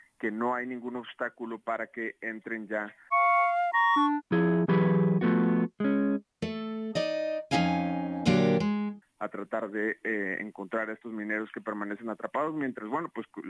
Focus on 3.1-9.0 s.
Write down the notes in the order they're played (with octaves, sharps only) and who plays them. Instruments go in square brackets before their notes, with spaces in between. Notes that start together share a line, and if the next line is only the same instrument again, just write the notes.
[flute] F5 [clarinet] C#6
[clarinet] A#5 [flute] C#6
[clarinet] D4
[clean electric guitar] F3 E4 G#4
E3 F#3 G4 G#4 B4
F3 A3 B3 F#4
G#3 C#4
[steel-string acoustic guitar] A3 A4
D#4 D5 D#5
F2 B3 C#4 D#4 F5 G#5
A#2 D3 F#3 A#3 D4 G4
G#3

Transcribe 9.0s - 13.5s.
a tratar de eh, encontrar a estos mineros que permanecen atrapados, mientras, bueno, pues